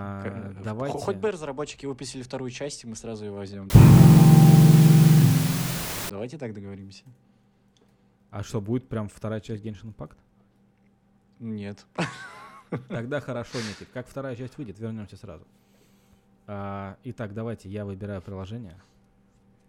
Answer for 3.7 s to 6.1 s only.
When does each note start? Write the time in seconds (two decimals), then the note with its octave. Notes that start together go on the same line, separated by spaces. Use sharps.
3.75 A2 C3 D#3 F3